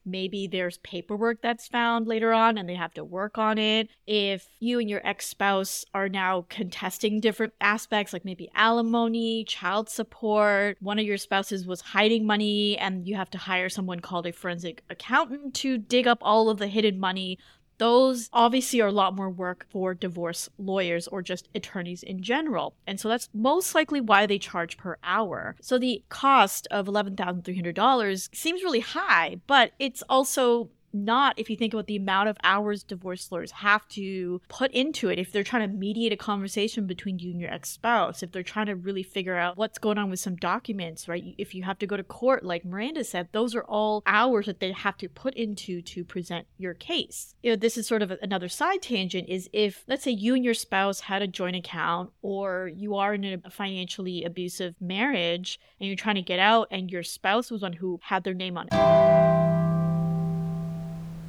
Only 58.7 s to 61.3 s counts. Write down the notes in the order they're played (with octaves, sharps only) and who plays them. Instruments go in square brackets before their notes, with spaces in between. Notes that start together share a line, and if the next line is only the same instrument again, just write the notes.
[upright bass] G2 E3 [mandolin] E4 G4 C5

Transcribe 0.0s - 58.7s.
Maybe there's paperwork that's found later on and they have to work on it. If you and your ex-spouse are now contesting different aspects like maybe alimony, child support, one of your spouses was hiding money, and you have to hire someone called a forensic accountant to dig up all of the hidden money. Those obviously are a lot more work for divorce lawyers or just attorneys in general. And so that's most likely why they charge per hour. So the cost of $11,300 seems really high, but it's also not if you think about the amount of hours divorce lawyers have to put into it if they're trying to mediate a conversation between you and your ex-spouse if they're trying to really figure out what's going on with some documents right? If you have to go to court like miranda said those are all hours that they have to put into to present your case. You know this is sort of another side tangent is if let's say you and your spouse had a joint account or you are in a financially abusive marriage and you're trying to get out and your spouse was one who had their name on